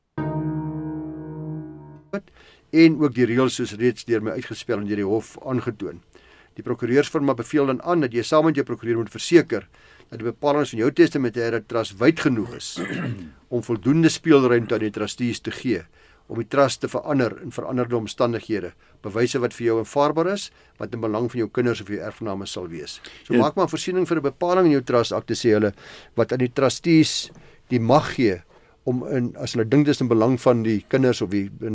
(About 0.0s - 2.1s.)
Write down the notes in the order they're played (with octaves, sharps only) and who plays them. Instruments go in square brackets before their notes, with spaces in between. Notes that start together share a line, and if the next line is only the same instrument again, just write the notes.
[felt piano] D2 [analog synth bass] D#3 [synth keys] D#4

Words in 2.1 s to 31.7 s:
het en ook die reëls soos reeds deur my uitgespel en deur die hof aangetoon. Die prokureursfirma beveel dan aan dat jy saam met jou prokureur moet verseker dat die bepalinge van jou testamentêre trust wyd genoeg is om voldoende speelruimte aan die trustees te gee om die trust te verander in veranderde omstandighede, bewyse wat vir jou aanvaarbaar is, wat in belang van jou kinders of jou erfgename sal wees. So ja. maak maar voorsiening vir 'n bepaling in jou trust akte sê hulle wat aan die trustees die mag gee om in as hulle dink dis in belang van die kinders of die